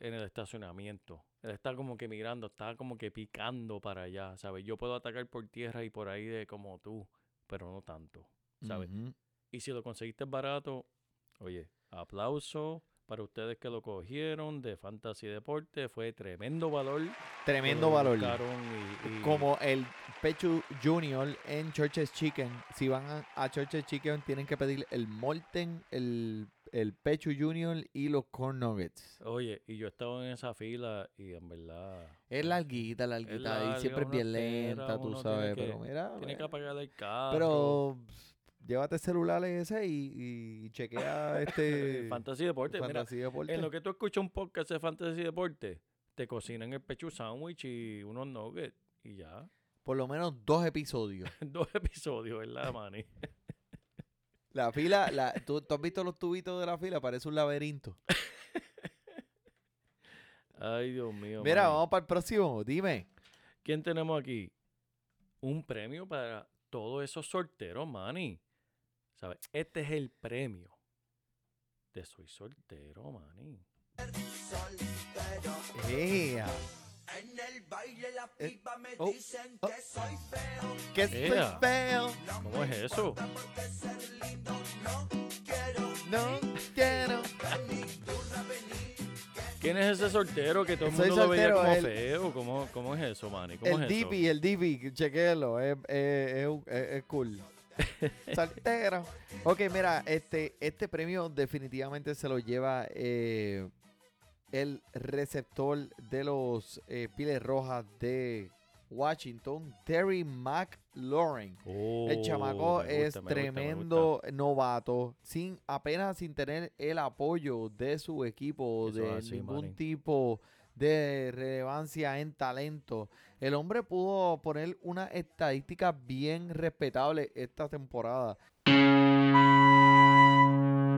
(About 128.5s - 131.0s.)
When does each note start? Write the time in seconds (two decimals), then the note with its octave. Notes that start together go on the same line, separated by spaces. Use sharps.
128.67 C#3
129.35 B5